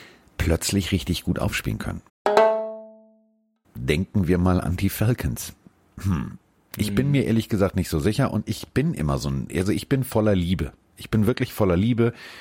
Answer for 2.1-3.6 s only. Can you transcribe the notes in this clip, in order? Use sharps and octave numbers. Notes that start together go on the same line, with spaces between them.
G#3
A3